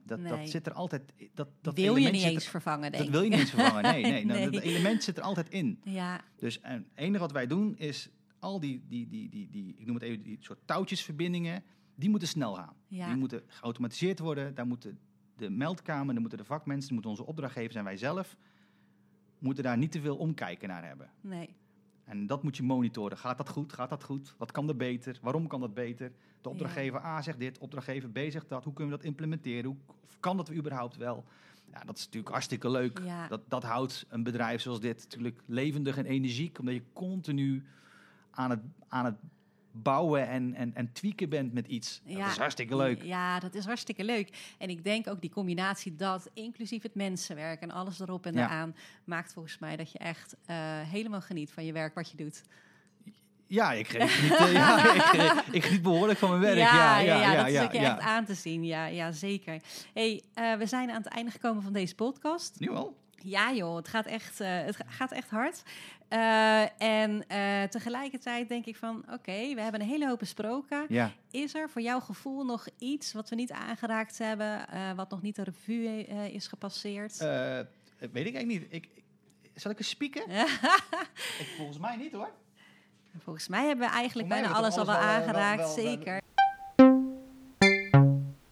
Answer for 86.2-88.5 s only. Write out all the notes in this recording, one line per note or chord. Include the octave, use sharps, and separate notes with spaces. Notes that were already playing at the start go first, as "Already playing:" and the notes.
G5
C4
G3 A6 C7 D7
C#3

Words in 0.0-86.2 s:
Dat, Nee. dat zit er altijd. Dat, dat wil je niet eens er- vervangen, denk Dat wil je niet eens vervangen. Nee, nee. nou, Nee. Dat element zit er altijd in. Ja, Dus en het enige wat wij doen is al die, die, die, die, die, ik noem het even, die soort touwtjesverbindingen, die moeten snel gaan. Ja. Die moeten geautomatiseerd worden. Daar moeten de meldkamer, daar moeten de vakmensen, daar moeten onze opdrachtgevers en wij zelf, moeten daar niet te veel omkijken naar hebben. nee. En dat moet je monitoren. Gaat dat goed? Gaat dat goed? Wat kan er beter? Waarom kan dat beter? De opdrachtgever A zegt dit, opdrachtgever B zegt dat. Hoe kunnen we dat implementeren? Hoe kan dat überhaupt wel? Ja, dat is natuurlijk hartstikke leuk. Ja. Dat, dat houdt een bedrijf zoals dit natuurlijk levendig en energiek. Omdat je continu aan het, aan het bouwen en, en, en tweaken bent met iets. Ja. Dat is hartstikke leuk. Ja, dat is hartstikke leuk. En ik denk ook die combinatie dat, inclusief het mensenwerk en alles erop en Ja. eraan, maakt volgens mij dat je echt eh, helemaal geniet van je werk wat je doet. Ja, ik geniet, eh, ja, ik, ik geniet behoorlijk van mijn werk. Ja, ja, ja, dat is ja, ook je ja. echt aan te zien. Ja, ja zeker. Hey, eh, we zijn aan het einde gekomen van deze podcast. Nu al? Ja joh, het gaat echt, eh, het ga- gaat echt hard. Eh, en eh, tegelijkertijd denk ik van, oké, we hebben een hele hoop besproken. Ja. Is er voor jouw gevoel nog iets wat we niet aangeraakt hebben, wat nog niet de revue is gepasseerd? Weet ik eigenlijk niet. Ik, ik- zal ik eens spieken? Ik, volgens mij niet hoor. Volgens mij hebben we eigenlijk bijna alles al wel aangeraakt, wel, wel, zeker.